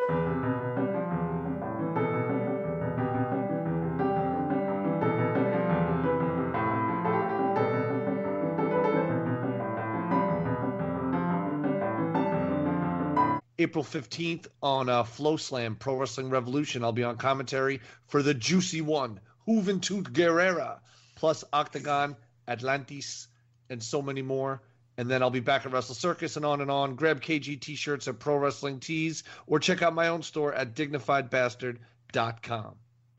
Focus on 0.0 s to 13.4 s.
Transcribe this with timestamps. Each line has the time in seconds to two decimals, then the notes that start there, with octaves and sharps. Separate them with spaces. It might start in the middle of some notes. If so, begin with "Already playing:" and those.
Already playing: B4
0.09 E2
0.26 C3
0.43 B2
0.60 B2
0.77 G3
0.94 F3
1.11 E2
1.28 C3
1.45 G3
1.62 A2
1.79 E3
1.96 B2 A4
2.13 B2
2.29 G3
2.47 G3
2.64 E2
2.81 B2
2.97 B2 G4
3.14 B2
3.32 G3
3.49 E3
3.65 E2
3.82 C3
3.99 G3 G4
4.16 F2
4.33 D3
4.50 G3
4.68 G2
4.85 E3
5.01 B2 A4
5.18 B2
5.35 G3
5.53 F3
5.69 E2
5.87 C3
6.03 E3 B4
6.20 F2
6.37 C3
6.54 A2
6.71 A2
6.88 F3
7.05 A2 A4
7.13 G4
7.22 A2
7.29 G4
7.39 G3
7.56 B2 A4
7.73 B2
7.90 G3
8.07 G3
8.24 G2
8.41 E3
8.58 G3 A4
8.71 G2 B4
8.84 A4
8.92 E3 C5
9.09 B2
9.26 B2
9.43 G3
9.60 A2
9.77 A2
9.93 F3
10.11 G3 B5
10.28 E2
10.45 B2
10.62 G3
10.79 F2
10.96 C3
11.13 F3
11.30 G2
11.46 D3
11.64 G3
11.81 A2
11.98 E3
12.14 G3 A5
12.32 F2
12.49 D3
12.66 F3
12.82 F2
13.00 D3
13.17 A2 B5